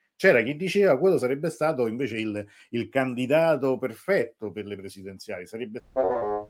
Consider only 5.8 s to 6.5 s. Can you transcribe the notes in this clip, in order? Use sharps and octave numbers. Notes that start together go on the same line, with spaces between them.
C3
F#2
B2
A#2
G#2